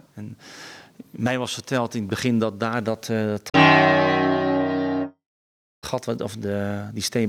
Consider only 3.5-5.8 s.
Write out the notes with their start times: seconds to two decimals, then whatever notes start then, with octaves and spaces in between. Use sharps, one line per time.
3.54 F#2 D#3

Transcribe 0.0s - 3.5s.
En mij was verteld in het begin dat daar dat, uh, het